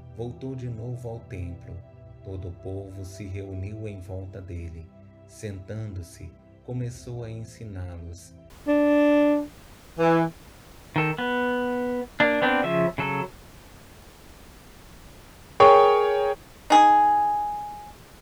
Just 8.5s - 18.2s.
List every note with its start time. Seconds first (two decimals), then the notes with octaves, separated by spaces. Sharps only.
8.68 D4
9.99 E3
10.96 D#3 A4
11.18 B3
12.20 A#3 D4
12.42 B3 C4 D4
12.63 C#3 F3 E5
12.98 C#3 F#3 A4
15.60 G#4 A#4 C#5 G5 C#6
16.70 D#4 G#4